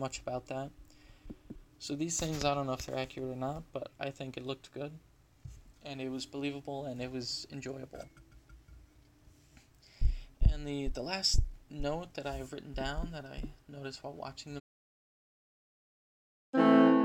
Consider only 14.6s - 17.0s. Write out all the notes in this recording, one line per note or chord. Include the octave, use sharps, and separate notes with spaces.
E3 A3 C4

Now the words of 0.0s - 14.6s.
much about that. So these things, I don't know if they're accurate or not, but I think it looked good. And it was believable and it was enjoyable. And the, the last note that I've written down that I noticed while watching the